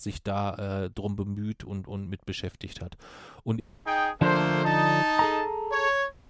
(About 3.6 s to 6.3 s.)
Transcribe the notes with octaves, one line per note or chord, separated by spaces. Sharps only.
D#4 G#4 G5
D3 F3 A3 A#3 D4 C5
D#4 A5
G#4 A4 A#5
C#5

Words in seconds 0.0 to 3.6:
sich da äh, drum bemüht und, und mit beschäftigt hat. Und